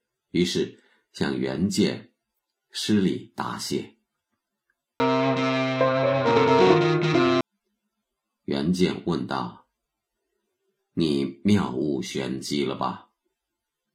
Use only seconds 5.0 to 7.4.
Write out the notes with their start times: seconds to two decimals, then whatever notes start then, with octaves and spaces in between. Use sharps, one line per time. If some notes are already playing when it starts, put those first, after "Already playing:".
Already playing: C3 A#4
5.37 C3
5.81 C5
6.03 C#5
6.25 A#2 A#4
6.36 C3 A4
6.47 C3 A#4
6.59 F#3 F#4
6.65 C#3
6.70 D#3 F4
6.81 D#3
7.03 D#3
7.14 C3 F4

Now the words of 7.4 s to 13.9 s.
袁健问道：“你妙悟玄机了吧？”